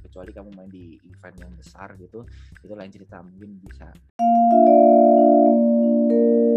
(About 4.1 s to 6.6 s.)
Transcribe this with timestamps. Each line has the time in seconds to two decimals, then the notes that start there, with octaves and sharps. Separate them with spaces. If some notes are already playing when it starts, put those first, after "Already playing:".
4.19 A#3 F5
4.35 F5
4.51 D4 F4 E5
4.67 D5
4.83 A#3
5.15 D4 F4
5.46 A#3
5.78 F4
5.83 D4
6.10 A#3 A#4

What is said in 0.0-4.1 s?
Kecuali kamu main di event yang besar gitu, itu lain cerita mungkin bisa